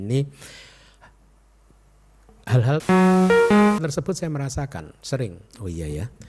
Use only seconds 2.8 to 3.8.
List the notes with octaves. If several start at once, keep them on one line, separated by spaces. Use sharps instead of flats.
F#3
A#4
G#3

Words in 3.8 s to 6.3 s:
tersebut saya merasakan sering. Oh iya ya,